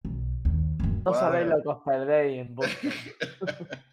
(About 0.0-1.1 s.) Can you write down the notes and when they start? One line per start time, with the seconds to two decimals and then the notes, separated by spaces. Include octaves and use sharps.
0.05 B1
0.45 D#2
0.80 D1 F#2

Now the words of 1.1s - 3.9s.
No sabéis lo que os perdéis en Boston.